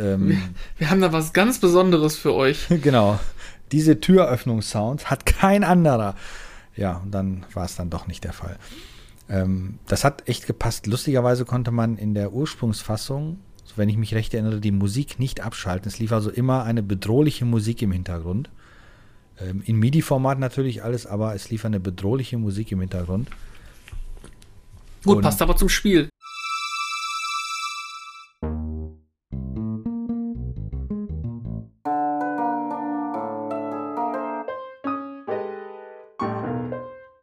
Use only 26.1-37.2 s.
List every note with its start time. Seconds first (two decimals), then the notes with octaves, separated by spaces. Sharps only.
26.20 D6 E6
28.43 D#2
29.32 C2
29.56 A2
29.86 A#3
30.09 A#3
30.35 B1
30.56 G#1
30.72 C2
30.90 G#3
31.09 D#2
31.24 A#2
31.45 A1
31.85 D3
32.21 B4
32.38 A#3
32.71 D4
33.14 A2
33.51 E5
33.71 G#4
33.97 A#3
34.14 C5
34.48 C5
34.84 C#4 D#6
35.27 G#3 G4 A4 B4 D#5
36.19 A1 A2 G3 C6 C#6
36.43 B1 E2 A#4 F5
36.72 C5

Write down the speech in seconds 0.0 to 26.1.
Ähm, wir, wir, haben da was ganz Besonderes für euch. genau. Diese Türöffnungssound hat kein anderer. Ja, und dann war es dann doch nicht der Fall. Ähm, das hat echt gepasst. Lustigerweise konnte man in der Ursprungsfassung, wenn ich mich recht erinnere, die Musik nicht abschalten. Es lief also immer eine bedrohliche Musik im Hintergrund. Ähm, in MIDI-Format natürlich alles, aber es lief eine bedrohliche Musik im Hintergrund. Gut, passt aber zum Spiel.